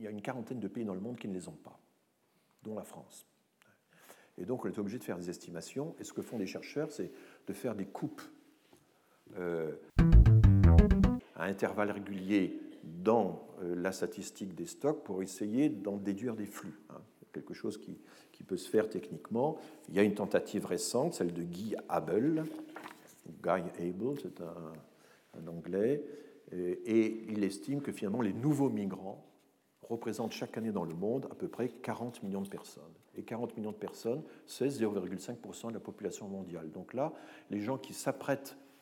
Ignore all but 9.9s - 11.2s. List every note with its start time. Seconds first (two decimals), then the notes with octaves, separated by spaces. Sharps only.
9.99 E3
10.12 A1
10.26 A2
10.44 G2
10.64 E2
10.78 G#3
10.91 G3
11.04 B3